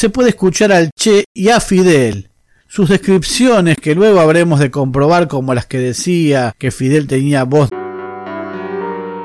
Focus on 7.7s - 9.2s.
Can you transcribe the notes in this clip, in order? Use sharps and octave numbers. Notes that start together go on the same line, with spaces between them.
G2 F#4
G2
G2 E4
F#4
F#3
G4
G2 A#4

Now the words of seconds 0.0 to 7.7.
se puede escuchar al Che y a Fidel, sus descripciones, que luego habremos de comprobar como las que decía que Fidel tenía voz